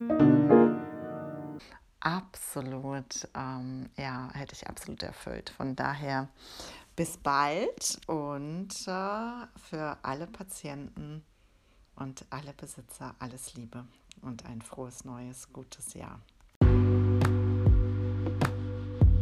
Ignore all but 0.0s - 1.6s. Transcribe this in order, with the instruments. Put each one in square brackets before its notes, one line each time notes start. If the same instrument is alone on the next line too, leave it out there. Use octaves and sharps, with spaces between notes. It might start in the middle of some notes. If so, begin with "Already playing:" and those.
Already playing: [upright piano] A#3
D#4
[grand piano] B2 [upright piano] D3 D4
[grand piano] A#3 F4 G#4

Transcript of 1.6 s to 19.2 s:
absolut, ähm, ja, hätte ich absolut erfüllt. Von daher bis bald und äh, für alle Patienten und alle Besitzer alles Liebe und ein frohes neues, gutes Jahr.